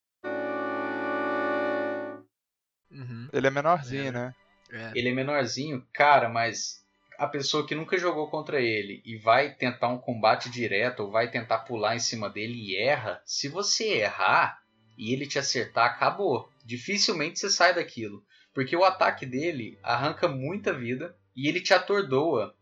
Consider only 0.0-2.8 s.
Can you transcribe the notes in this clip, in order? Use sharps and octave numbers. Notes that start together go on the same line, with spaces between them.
A2 C#4 D4 F#4 D5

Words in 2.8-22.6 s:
Uhum. Ele é menorzinho, é. né? É. Ele é menorzinho, cara, mas a pessoa que nunca jogou contra ele e vai tentar um combate direto ou vai tentar pular em cima dele e erra, se você errar e ele te acertar, acabou. Dificilmente você sai daquilo. Porque o ataque dele arranca muita vida e ele te atordoa.